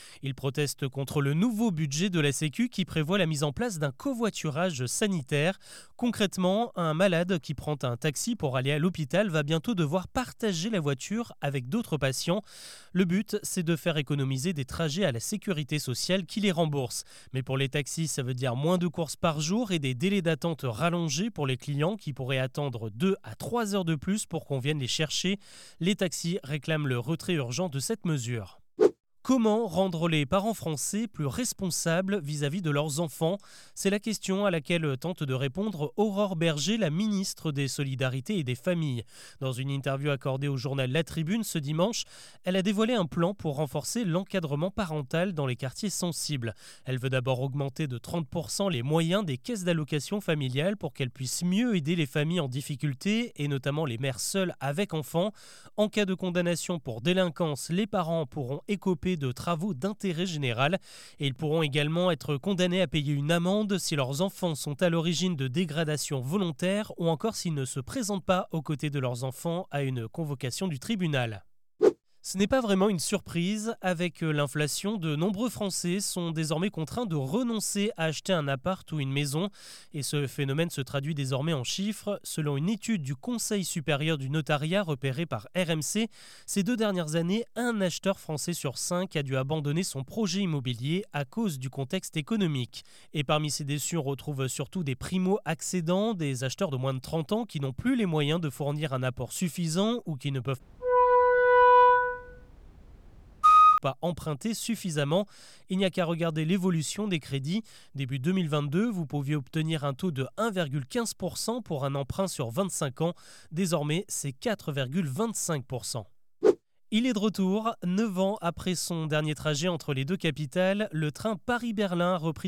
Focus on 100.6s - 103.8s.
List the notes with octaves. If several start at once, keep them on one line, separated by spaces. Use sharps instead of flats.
B4
D#6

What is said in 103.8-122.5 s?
pas emprunter suffisamment il n'y a qu'à regarder l'évolution des crédits. Début 2022, vous pouviez obtenir un taux de 1,15% pour un emprunt sur 25 ans. Désormais, c'est 4,25%. Il est de retour. Neuf ans après son dernier trajet entre les deux capitales, le train Paris-Berlin a repris